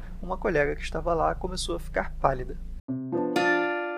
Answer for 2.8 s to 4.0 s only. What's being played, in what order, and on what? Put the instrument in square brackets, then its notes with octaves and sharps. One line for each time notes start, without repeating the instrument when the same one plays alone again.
[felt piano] C3
F3 B3 D4
[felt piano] F3 [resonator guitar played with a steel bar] D4 F4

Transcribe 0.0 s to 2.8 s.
uma colega que estava lá começou a ficar pálida.